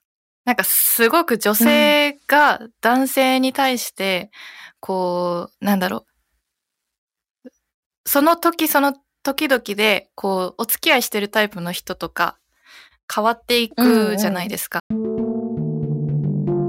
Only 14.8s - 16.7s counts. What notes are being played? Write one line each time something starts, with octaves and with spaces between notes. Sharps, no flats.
A3
F#4
A#3
D#3
D3
D3
G3
F4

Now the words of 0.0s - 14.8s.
なんかすごく女性が男性に対して、こう、なんだろう。その時その時々で、こう、お付き合いしてるタイプの人とか、変わっていくじゃないですか。